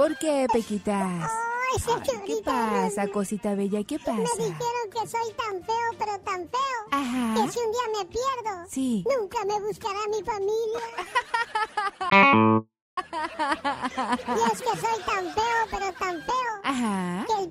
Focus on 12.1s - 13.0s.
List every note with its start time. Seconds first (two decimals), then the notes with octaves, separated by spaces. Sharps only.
12.12 G3
12.23 C#4
12.33 A2